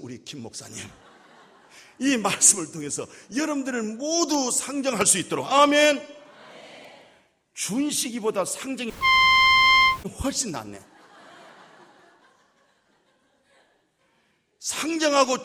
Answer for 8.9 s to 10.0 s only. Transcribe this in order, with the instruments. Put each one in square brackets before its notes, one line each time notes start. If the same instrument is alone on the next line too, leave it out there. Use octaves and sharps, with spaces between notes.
[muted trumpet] C6